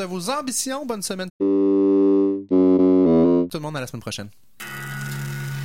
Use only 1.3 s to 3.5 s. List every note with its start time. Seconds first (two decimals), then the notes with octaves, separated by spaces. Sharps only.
1.41 G2
2.51 F#2
2.78 F#2
3.06 E2
3.24 F2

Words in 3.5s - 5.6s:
tout le monde. À la semaine prochaine.